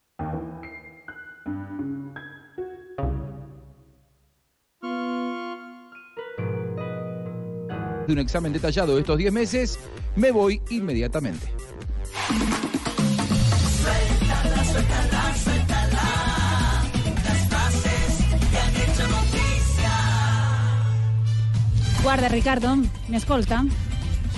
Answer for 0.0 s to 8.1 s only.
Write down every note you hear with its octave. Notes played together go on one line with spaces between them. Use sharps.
D#2
E3
C7
F#6
G2
C#3
G#6
F#4
C2 C#3
B3 F4 C#6 F6
F6 D#7
A#4 B4
G#2 B2 F3 G#4 D7
B4 D#5
A#2
G#1 E2 G#4 F#5 G#6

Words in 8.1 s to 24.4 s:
de un examen detallado de estos 10 meses, me voy inmediatamente. Suéltala, suéltala, suéltala. Las frases que han hecho noticia. Guarda Riccardo, mi ascolta?